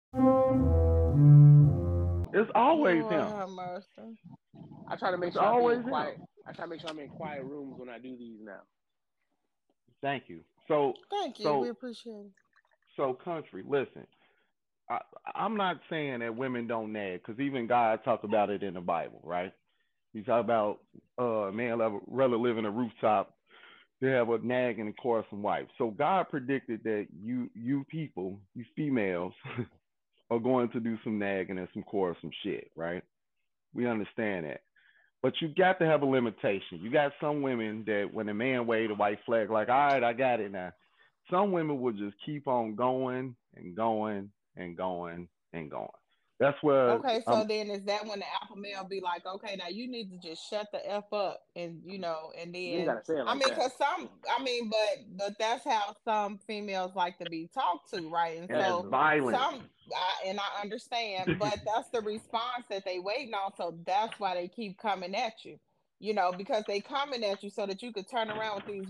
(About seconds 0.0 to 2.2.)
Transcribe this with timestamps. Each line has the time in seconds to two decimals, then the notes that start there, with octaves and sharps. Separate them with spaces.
0.15 C4
0.55 E2
1.12 D3
1.65 F2